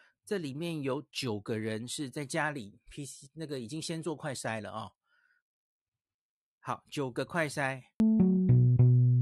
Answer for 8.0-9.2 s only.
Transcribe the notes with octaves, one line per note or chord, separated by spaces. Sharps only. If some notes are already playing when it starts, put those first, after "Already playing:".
Already playing: A3
F#3
B2
B2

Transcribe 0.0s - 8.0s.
这里面有九个人是在家里 PC 那个已经先做快筛了哦。好，九个快筛，